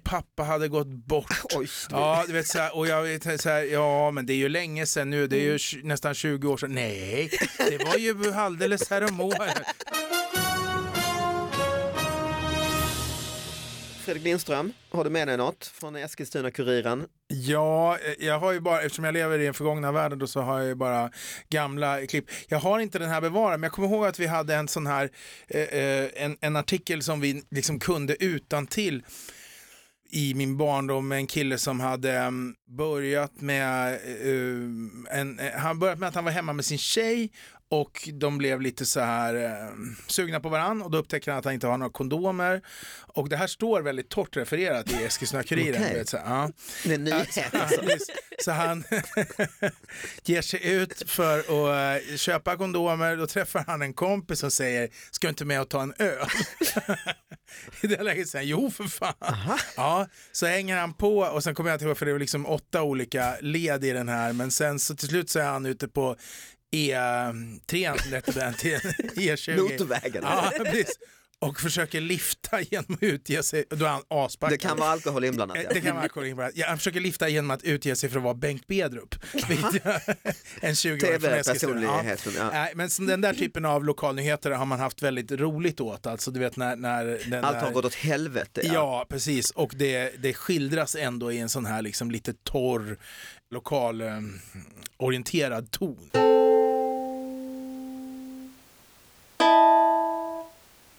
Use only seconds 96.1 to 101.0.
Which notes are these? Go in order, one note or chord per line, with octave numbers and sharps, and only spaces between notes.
C4 A4
E4 D#5 A5